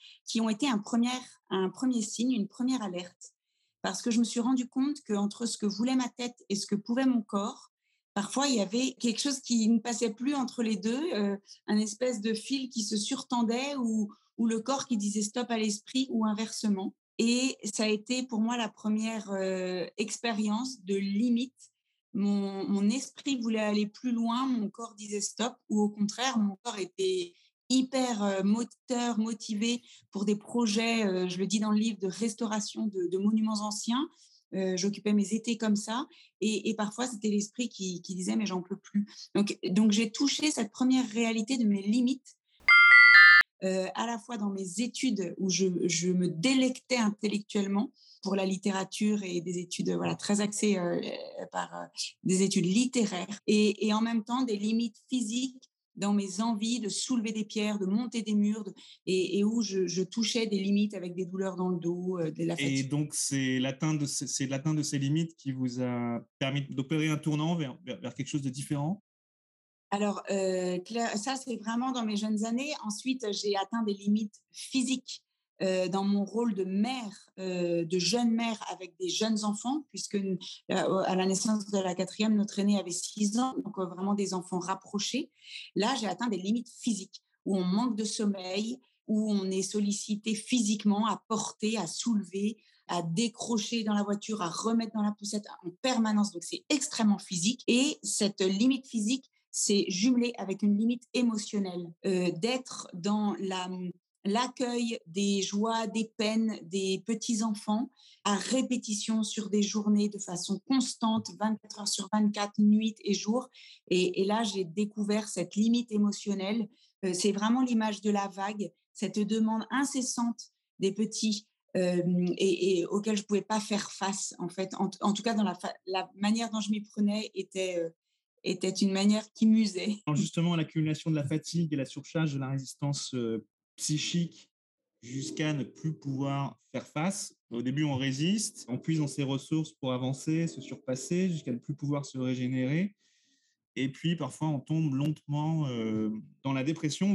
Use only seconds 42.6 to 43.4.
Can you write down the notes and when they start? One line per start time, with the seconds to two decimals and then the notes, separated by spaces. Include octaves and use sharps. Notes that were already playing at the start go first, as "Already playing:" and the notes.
42.68 D6 F6 C7
42.91 B6
43.14 D#6 G6 A6